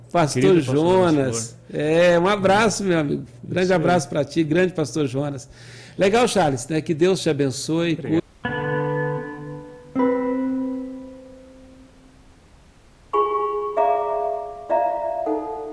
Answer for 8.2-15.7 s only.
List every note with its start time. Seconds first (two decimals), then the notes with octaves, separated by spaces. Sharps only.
8.45 D3 B3
9.96 C4 B4
13.13 F4 G4 G#4 G#5 B5 C#6
13.76 G#4 D5 E5 F5 A#5 D6
14.69 F4 D5 E5 F5 A#5
15.26 D#4 A4 F#5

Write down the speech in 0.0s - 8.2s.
Pastor Jonas. Pastor é, um abraço, meu amigo. Grande abraço para ti, grande pastor Jonas. Legal, Charles, né? Que Deus te abençoe, Obrigado.